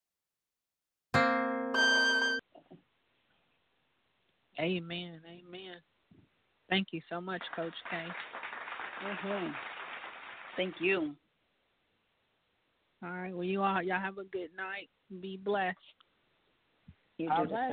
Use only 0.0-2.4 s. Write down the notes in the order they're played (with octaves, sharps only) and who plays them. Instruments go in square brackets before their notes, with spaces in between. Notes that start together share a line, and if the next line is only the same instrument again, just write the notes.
[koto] A#3 C4
[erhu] G6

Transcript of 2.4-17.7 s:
Amen. Amen. Thank you so much, Coach Kay. Mm-hmm. Thank you. All right. Well, you all y'all have a good night. Be blessed. You do All the right.